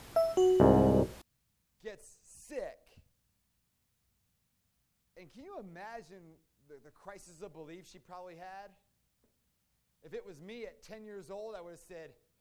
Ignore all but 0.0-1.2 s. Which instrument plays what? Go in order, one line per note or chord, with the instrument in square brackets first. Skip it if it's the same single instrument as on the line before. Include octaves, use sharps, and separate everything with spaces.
[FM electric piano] E5
F#4
[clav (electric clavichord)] C2 G#2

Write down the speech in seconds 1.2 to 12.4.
gets sick. And can you imagine the, the crisis of belief she probably had? If it was me at 10 years old, I would have said,